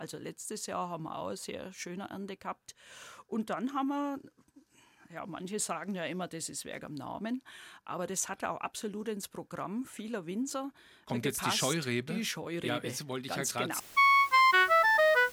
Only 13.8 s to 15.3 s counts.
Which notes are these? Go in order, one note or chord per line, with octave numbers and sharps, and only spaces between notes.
C#6
C6
F#4
E5
A5
D#5
B4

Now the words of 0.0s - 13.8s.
Also letztes Jahr haben wir auch eine sehr schöne Ernte gehabt. Und dann haben wir Ja, manche sagen ja immer, das ist Werk am Namen, aber das hat auch absolut ins Programm vieler Winzer. Kommt jetzt die Scheurebe? Die Scheurebe. Ja, jetzt wollte ich ja gerade genau.